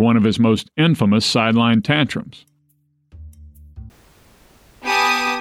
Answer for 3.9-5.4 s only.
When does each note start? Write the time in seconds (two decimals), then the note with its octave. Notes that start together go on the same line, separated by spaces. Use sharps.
4.85 B3 G4 A4 G#5 D#6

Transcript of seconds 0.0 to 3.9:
one of his most infamous sideline tantrums.